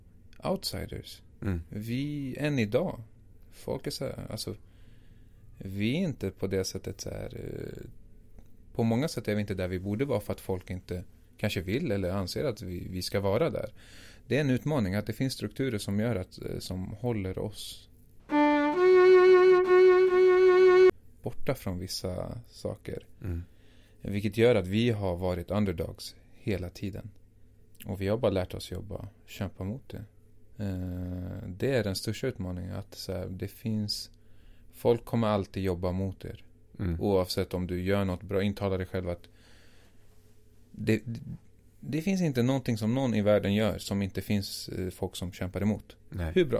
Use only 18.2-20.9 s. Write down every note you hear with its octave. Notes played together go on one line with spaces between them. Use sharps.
D4
F#4
F#4
F#4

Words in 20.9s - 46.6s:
borta från vissa saker. Mm. Vilket gör att vi har varit underdogs hela tiden. Och vi har bara lärt oss jobba, kämpa mot det. Eh, Det är den största utmaningen. Att så här, det finns Folk kommer alltid jobba mot er. Mm. Oavsett om du gör något bra. Intala dig själv att det, det, finns inte någonting som någon i världen gör som inte finns eh, folk som kämpar emot. Nej. Hur bra?